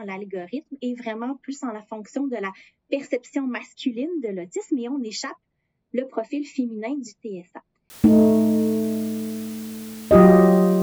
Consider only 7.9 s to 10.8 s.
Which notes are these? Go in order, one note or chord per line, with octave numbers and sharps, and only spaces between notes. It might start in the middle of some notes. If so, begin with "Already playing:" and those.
A3 D#4
F#3 F4 G4 D#5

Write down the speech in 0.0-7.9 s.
l'algorithme est vraiment plus en la fonction de la perception masculine de l'autisme et on échappe le profil féminin du TSA.